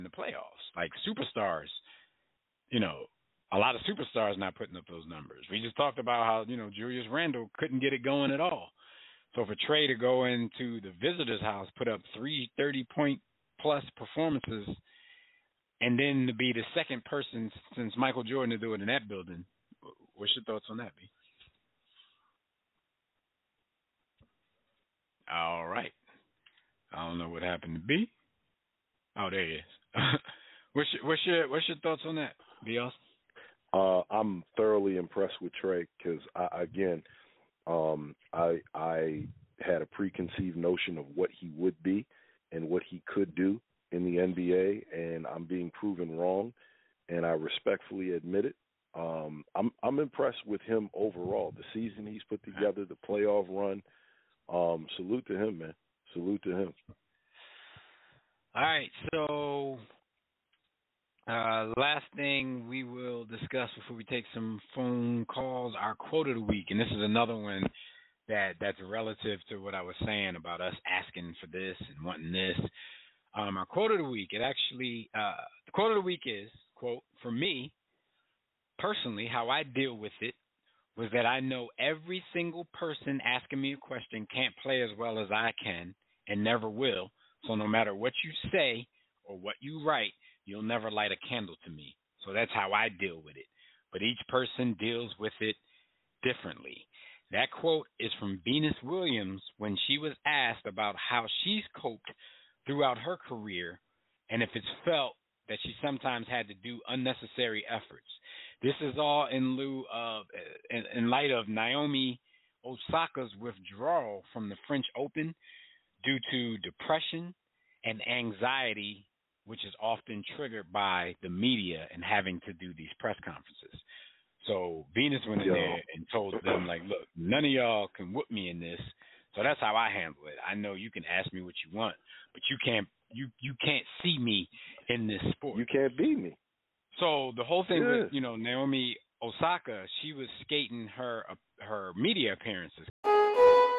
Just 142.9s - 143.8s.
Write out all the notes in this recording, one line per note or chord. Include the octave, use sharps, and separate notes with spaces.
G#4
B4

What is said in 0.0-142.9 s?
the playoffs. Like superstars, you know, a lot of superstars not putting up those numbers. We just talked about how you know Julius Randle couldn't get it going at all. So for Trae to go into the visitor's house, put up three thirty point plus performances, and then to be the second person since Michael Jordan to do it in that building, what's your thoughts on that, B? All right. I don't know what happened to B. Oh, there he is. what's your what's your what's your thoughts on that, B. Uh, I'm thoroughly impressed with Trae because again, um, I I had a preconceived notion of what he would be and what he could do in the NBA, and I'm being proven wrong, and I respectfully admit it. Um, I'm I'm impressed with him overall. The season he's put together, the playoff run, um, salute to him, man. Salute to him. All right, so uh, last thing we will discuss before we take some phone calls, our quote of the week, and this is another one that that's relative to what I was saying about us asking for this and wanting this. Um, our quote of the week, it actually uh, the quote of the week is quote for me personally how I deal with it was that I know every single person asking me a question can't play as well as I can and never will. So no matter what you say or what you write, you'll never light a candle to me. So that's how I deal with it. But each person deals with it differently. That quote is from Venus Williams when she was asked about how she's coped throughout her career and if it's felt that she sometimes had to do unnecessary efforts. This is all in lieu of, in, in light of Naomi Osaka's withdrawal from the French Open due to depression and anxiety, which is often triggered by the media and having to do these press conferences. So Venus went in Yo. there and told them, like, look, none of y'all can whoop me in this. So that's how I handle it. I know you can ask me what you want, but you can't you you can't see me in this sport. You can't beat me. So the whole thing yeah. with you know Naomi Osaka, she was skating her uh, her media appearances,